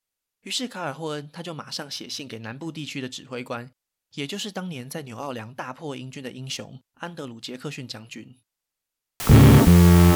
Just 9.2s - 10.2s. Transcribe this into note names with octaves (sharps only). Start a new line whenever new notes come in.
D2 A2 C#3
F2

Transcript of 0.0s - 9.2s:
于是卡尔霍恩他就马上写信给南部地区的指挥官，也就是当年在纽奥良大破英军的英雄安德鲁·杰克逊将军。